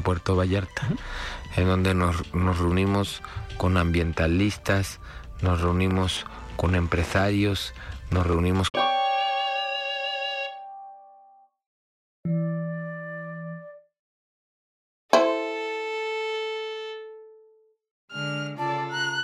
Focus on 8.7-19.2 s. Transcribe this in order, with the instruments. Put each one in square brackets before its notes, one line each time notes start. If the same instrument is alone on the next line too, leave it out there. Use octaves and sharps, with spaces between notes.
[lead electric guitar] C#5 [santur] D5 G5 C#6
[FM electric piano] E3 [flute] D5
[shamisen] E4 C5 [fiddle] A4
[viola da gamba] D3 G#3 [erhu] F6
[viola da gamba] C#3 F4 A4 [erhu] D5 [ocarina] A5
[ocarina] A#5 [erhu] F#6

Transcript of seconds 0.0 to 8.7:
Puerto Vallarta, en donde nos, nos reunimos con ambientalistas, nos reunimos con empresarios, nos reunimos